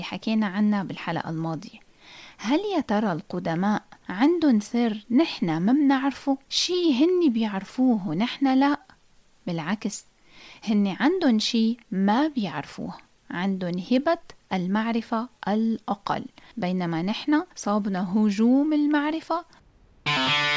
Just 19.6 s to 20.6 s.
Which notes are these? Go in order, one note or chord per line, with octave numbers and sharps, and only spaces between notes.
D3
C3
D3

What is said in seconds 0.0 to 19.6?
حكينا عنها بالحلقة الماضية. هل يا ترى القدماء عندهم سر نحن ما بنعرفه؟ شي هن بيعرفوه ونحن لا؟ بالعكس هن عندهم شي ما بيعرفوه. عندهم هبة المعرفة الأقل. بينما نحن صابنا هجوم المعرفة